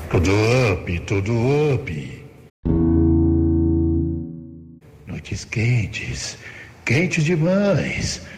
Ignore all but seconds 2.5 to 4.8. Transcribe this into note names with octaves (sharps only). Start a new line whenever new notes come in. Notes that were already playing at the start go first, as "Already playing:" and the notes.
E2 C#3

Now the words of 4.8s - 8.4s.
Noites quentes, quentes demais.